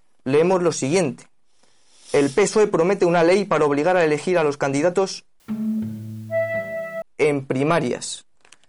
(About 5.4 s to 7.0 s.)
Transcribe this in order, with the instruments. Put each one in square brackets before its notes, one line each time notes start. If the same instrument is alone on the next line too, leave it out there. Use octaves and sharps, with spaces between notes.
[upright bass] G#3 A3
A2
[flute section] E5
[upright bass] E3 G3
[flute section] E5